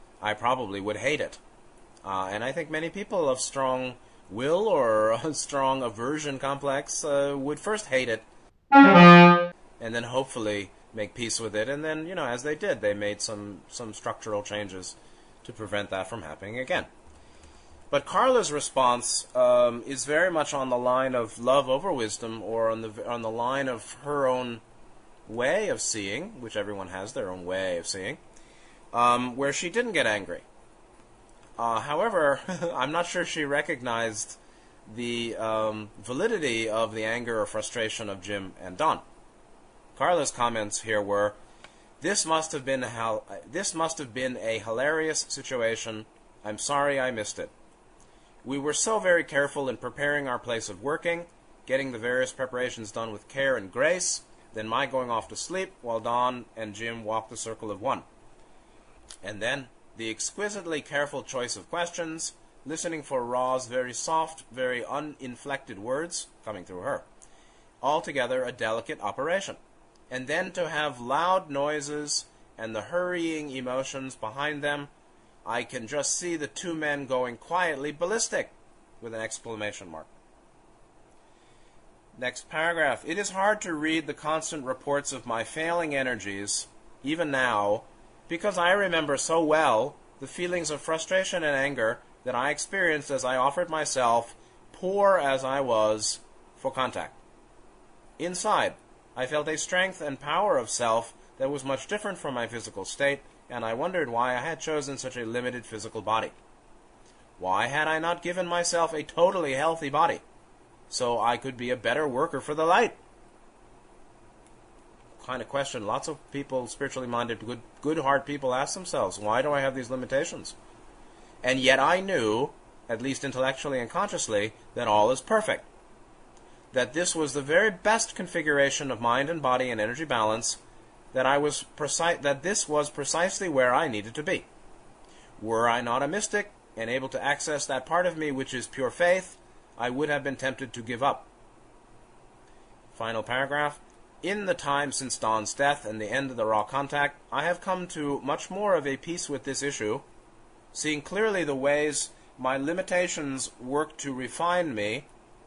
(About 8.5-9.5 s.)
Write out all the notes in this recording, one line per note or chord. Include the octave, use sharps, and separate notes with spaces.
C#4
G3
F3